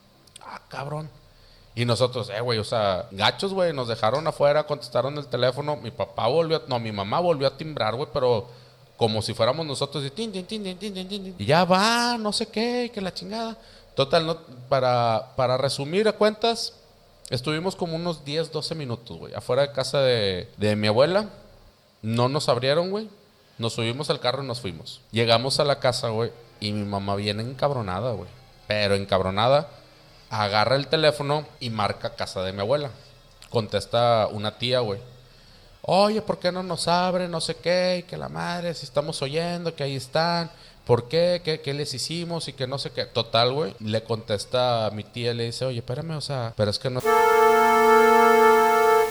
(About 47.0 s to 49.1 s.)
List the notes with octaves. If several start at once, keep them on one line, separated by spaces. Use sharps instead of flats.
A#3 A4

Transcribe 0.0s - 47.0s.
Ah, cabrón. Y nosotros, eh, güey, o sea, gachos, güey, nos dejaron afuera, contestaron el teléfono. Mi papá volvió, no, mi mamá volvió a timbrar, güey, pero como si fuéramos nosotros. Y, tin, tin, tin. Y ya va, no sé qué, que la chingada. Total, no, para, para resumir a cuentas, estuvimos como unos 10, 12 minutos, güey, afuera de casa de, de mi abuela. No nos abrieron, güey. Nos subimos al carro y nos fuimos. Llegamos a la casa, güey, y mi mamá viene encabronada, güey. Pero encabronada agarra el teléfono y marca casa de mi abuela. Contesta una tía, güey. Oye, ¿por qué no nos abre? No sé qué, y que la madre, si estamos oyendo, que ahí están. ¿Por qué? ¿Qué, qué les hicimos? Y que no sé qué. Total, güey. Le contesta a mi tía le dice, oye, espérame, o sea, pero es que no